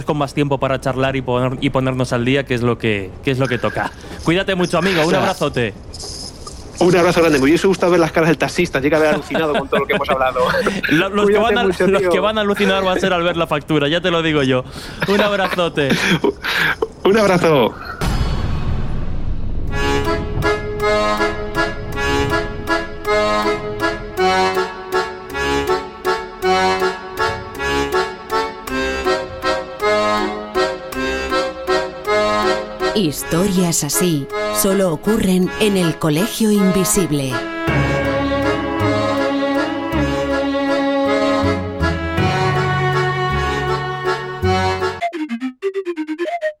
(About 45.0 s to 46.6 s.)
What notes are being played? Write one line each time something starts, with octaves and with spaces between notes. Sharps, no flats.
F5
F4
D#4
A#3
C4
G4
G4
F4
D#4
D#4
F4
D#5
F5
D#5